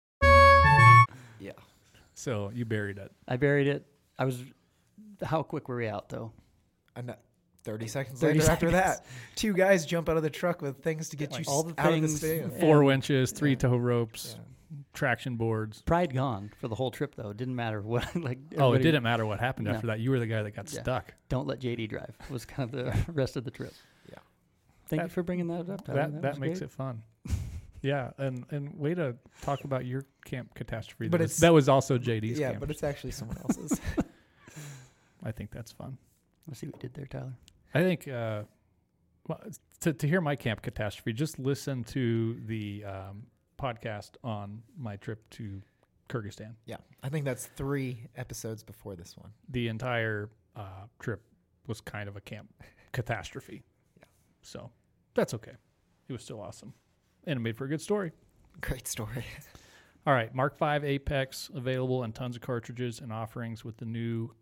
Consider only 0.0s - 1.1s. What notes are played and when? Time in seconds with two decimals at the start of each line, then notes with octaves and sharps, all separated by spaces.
0.22 E2 C#5
0.64 D3 A5
0.78 A#2 C#6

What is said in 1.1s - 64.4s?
Yeah. so you buried it. I buried it. I was. How quick were we out though? And that- 30 seconds 30 later after that, two guys jump out of the truck with things to get Like you all the out of the things- stand. Four winches, three tow ropes, Yeah. traction boards. Pride gone for the whole trip though. It didn't matter what. Like Oh, it didn't matter what happened No. after that. You were the guy that got Yeah. stuck. Don't let JD drive. Was kind of the rest of the trip. Yeah. Thank That- you for bringing that up. Tyler. That that, was makes great. it fun. yeah, and and way to talk about your camp catastrophe. But that was, that was also JD's. Yeah, camp. but it's actually someone else's. I think that's fun. Let's see what you did there, Tyler. I think uh, to to hear my camp catastrophe, just listen to the um, podcast on my trip to Kyrgyzstan. yeah, I think that's three episodes before this one. The entire uh, trip was kind of a camp catastrophe. Yeah. So that's okay. It was still awesome, and it made for a good story. Great story. All right, Mark V Apex available in tons of cartridges and offerings with the new